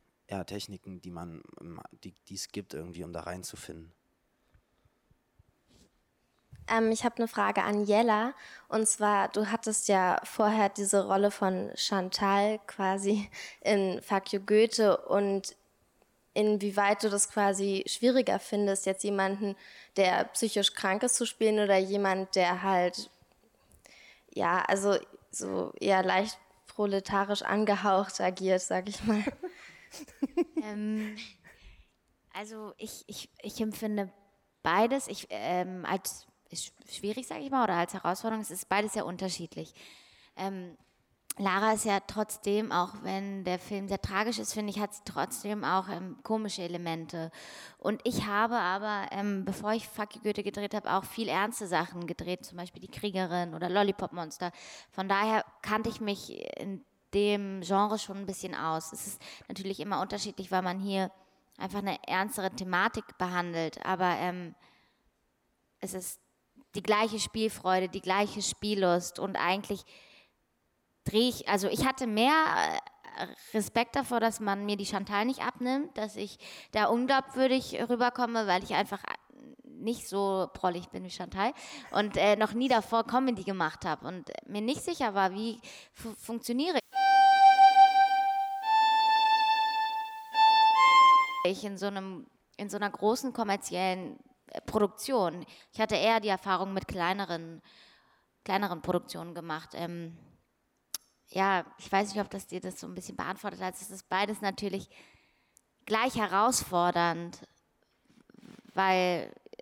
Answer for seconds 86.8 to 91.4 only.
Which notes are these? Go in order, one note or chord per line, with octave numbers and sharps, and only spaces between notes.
G5
A5
A5
C6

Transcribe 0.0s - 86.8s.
ja, Techniken, die man, die es gibt, irgendwie, um da reinzufinden. Ähm, ich habe eine Frage an Jella. Und zwar, du hattest ja vorher diese Rolle von Chantal quasi in Fuck You Goethe und inwieweit du das quasi schwieriger findest, jetzt jemanden, der psychisch krank ist, zu spielen oder jemand, der halt, ja, also so eher leicht proletarisch angehaucht agiert, sag ich mal. ähm, also ich, ich, ich empfinde beides ich, ähm, als schwierig, sage ich mal, oder als Herausforderung. Es ist beides sehr unterschiedlich. Ähm, Lara ist ja trotzdem, auch wenn der Film sehr tragisch ist, finde ich, hat sie trotzdem auch ähm, komische Elemente. Und ich habe aber, ähm, bevor ich Fuck you Goethe gedreht habe, auch viel ernste Sachen gedreht, zum Beispiel Die Kriegerin oder Lollipop Monster. Von daher kannte ich mich in dem Genre schon ein bisschen aus. Es ist natürlich immer unterschiedlich, weil man hier einfach eine ernstere Thematik behandelt, aber ähm, es ist die gleiche Spielfreude, die gleiche Spiellust und eigentlich drehe ich, also ich hatte mehr äh, Respekt davor, dass man mir die Chantal nicht abnimmt, dass ich da unglaubwürdig rüberkomme, weil ich einfach nicht so prollig bin wie Chantal und äh, noch nie davor Comedy gemacht habe und mir nicht sicher war, wie funktioniere